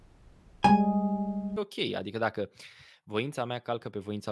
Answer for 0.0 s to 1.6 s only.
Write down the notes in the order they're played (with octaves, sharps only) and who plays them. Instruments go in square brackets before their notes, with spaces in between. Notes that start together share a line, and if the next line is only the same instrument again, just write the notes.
[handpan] G3 G#3 [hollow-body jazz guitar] G#5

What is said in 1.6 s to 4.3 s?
ok, adică dacă voința mea calcă pe voința